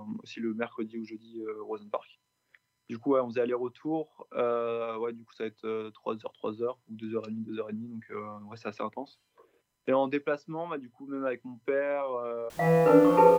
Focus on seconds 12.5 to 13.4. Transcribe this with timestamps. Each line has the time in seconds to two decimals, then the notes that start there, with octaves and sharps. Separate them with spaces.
12.59 E3 F5
12.86 C#4 D4 A#4 B4
13.05 F3 C#6
13.17 G#4 B4 A5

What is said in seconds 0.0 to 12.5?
aussi le mercredi ou jeudi euh, Rosen Park. Du coup, on faisait aller-retour. Euh, ouais, du coup, ça va être 3h, 3h ou 2h30, 2h30. Donc, ouais, c'est assez intense. Et en déplacement, bah, du coup, même avec mon père,